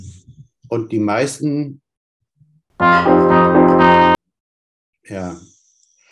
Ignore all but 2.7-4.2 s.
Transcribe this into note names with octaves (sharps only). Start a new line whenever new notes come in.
F2 F4
F3 C4 D#4 G4
F2 D#4
F3 C4 D#4 G4
F2 D#4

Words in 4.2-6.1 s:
ja,